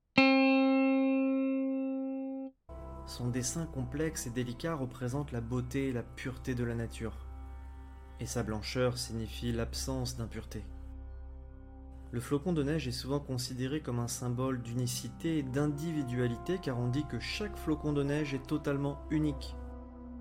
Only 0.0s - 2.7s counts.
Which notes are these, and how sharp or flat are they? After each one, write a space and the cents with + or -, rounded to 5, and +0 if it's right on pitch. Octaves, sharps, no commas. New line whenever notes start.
C4 +35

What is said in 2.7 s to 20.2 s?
son dessin complexe et délicat représente la beauté et la pureté de la nature, et sa blancheur signifie l'absence d'impureté. Le flocon de neige est souvent considéré comme un symbole d'unicité et d'individualité car on dit que chaque flocon de neige est totalement unique.